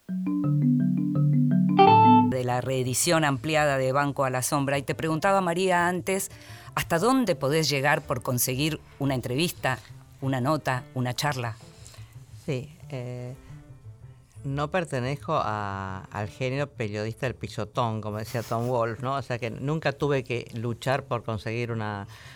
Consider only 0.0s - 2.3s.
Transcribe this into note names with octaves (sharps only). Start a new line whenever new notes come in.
F#3
D4
D3
B3
F#3
D4
D3
B3
F#3
D4
G4
A2 A4
B3